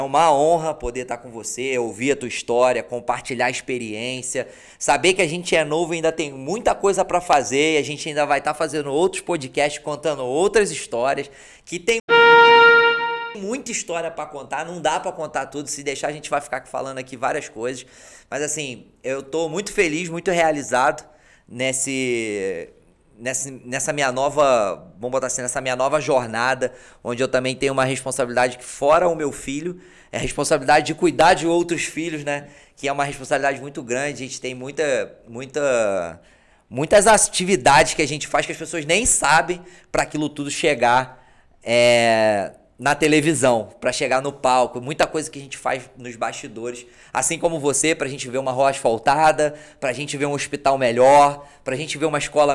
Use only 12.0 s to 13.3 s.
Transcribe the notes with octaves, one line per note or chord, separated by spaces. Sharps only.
A#4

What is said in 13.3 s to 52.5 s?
muita história para contar, não dá para contar tudo, se deixar a gente vai ficar falando aqui várias coisas. Mas assim, eu tô muito feliz, muito realizado nesse nessa, nessa minha nova, vamos botar assim, nessa minha nova jornada, onde eu também tenho uma responsabilidade que fora o meu filho, é a responsabilidade de cuidar de outros filhos, né? Que é uma responsabilidade muito grande. A gente tem muita, muita, muitas atividades que a gente faz que as pessoas nem sabem para aquilo tudo chegar. É, na televisão, para chegar no palco, muita coisa que a gente faz nos bastidores, assim como você, para a gente ver uma rua asfaltada, para a gente ver um hospital melhor, para a gente ver uma escola